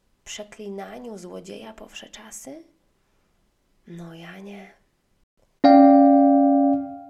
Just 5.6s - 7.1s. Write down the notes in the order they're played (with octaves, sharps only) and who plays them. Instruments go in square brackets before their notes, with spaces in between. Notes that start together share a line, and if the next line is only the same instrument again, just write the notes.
[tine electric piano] C#4 D5 F5 G5